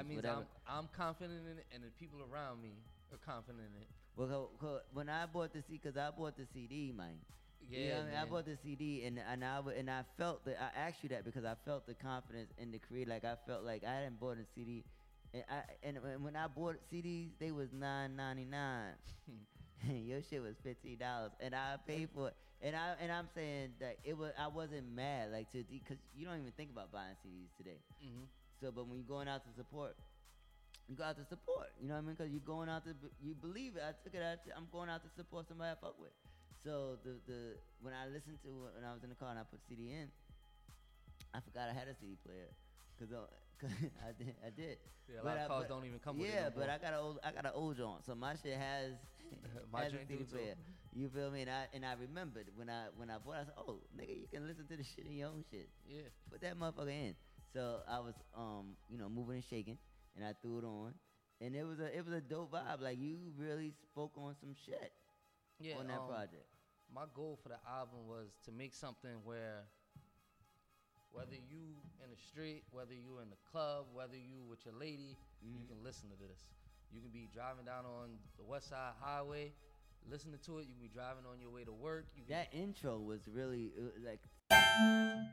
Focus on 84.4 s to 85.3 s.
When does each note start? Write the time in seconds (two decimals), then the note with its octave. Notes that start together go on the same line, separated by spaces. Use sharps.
84.51 E5 G5 A5 C7
84.77 A3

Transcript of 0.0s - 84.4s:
means whatever. I'm I'm confident in it, and the people around me are confident in it. Well, when I bought the CD, because I bought the CD, man. you know Yeah, I mean? I bought the CD, and and I and I felt that I asked you that because I felt the confidence in the creator. Like I felt like I hadn't bought a CD, and I and when- when I bought CDs, they was nine ninety nine. Your shit was fifteen dollars, and I paid for it. And I and I'm saying that it was I wasn't mad like to because you don't even think about buying CDs today. Mhm. So, but when you're going out to support, you go out to support. You know what I mean? Because you're going out to you believe it. I took it out. I'm going out to support somebody I fuck with. So the the when I listened to it when I was in the car and I put CD in, I forgot I had a CD player. Cause, uh, 'cause I did, I did. Yeah, a But lot of I- but- don't even come with it Yeah, no but. I got an old, I got an old joint, so my shit has, My has a CD player. You feel me? And I and I remembered when I when I bought, it, I said, oh nigga, you can listen to the shit in your own shit. Yeah. Put that motherfucker in. So I was um you know moving and shaking, and I threw it on, and it was a it was a dope vibe. Like you really spoke on some shit Yeah, on that um, project. My goal for the album was to make something where whether you in the street, whether you in the club, whether you with your lady, Mm-hmm. you can listen to this. You can be driving down on the West Side Highway, listening to it. You can be driving on your way to work. That intro was really uh, like